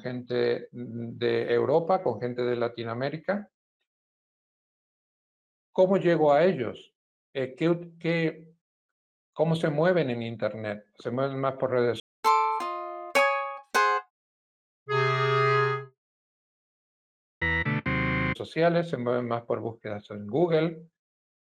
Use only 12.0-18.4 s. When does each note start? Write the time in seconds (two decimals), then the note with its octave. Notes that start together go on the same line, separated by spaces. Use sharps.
12.24 A4 C6 D6
12.60 F4 D#5
13.15 C#5 G#5 C#6 D#6
13.74 G#4 C5 F#5
14.90 C3 G#4
17.42 E2 B4 A#5
17.65 B2 D3 A3
17.86 D#2 C3 F#3 C4